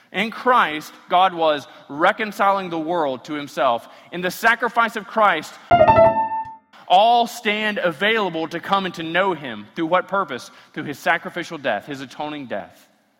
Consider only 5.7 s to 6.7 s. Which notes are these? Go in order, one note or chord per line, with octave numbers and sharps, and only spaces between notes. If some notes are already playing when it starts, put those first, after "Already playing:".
F5
D#5
A5
E5
A5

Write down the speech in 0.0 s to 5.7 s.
In Christ, God was reconciling the world to Himself. In the sacrifice of Christ,